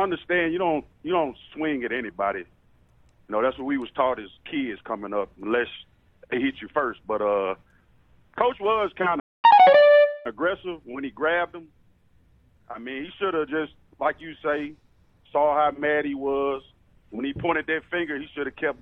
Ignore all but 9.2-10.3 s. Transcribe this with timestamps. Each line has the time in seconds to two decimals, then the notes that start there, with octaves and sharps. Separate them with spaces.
9.45 A#5
9.52 G#5
9.60 F#5
9.67 C#5
9.74 D5